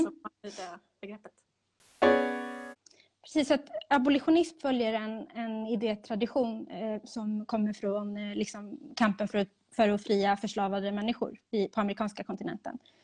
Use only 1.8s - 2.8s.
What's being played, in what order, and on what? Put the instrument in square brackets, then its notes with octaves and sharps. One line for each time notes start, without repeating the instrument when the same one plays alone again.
[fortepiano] B3 C#4 G#4 C#5 D5